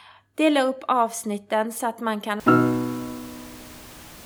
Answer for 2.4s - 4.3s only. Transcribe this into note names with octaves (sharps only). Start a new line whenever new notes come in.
B2 D#4 E6 F6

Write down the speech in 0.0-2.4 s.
dela upp avsnitten så att man kan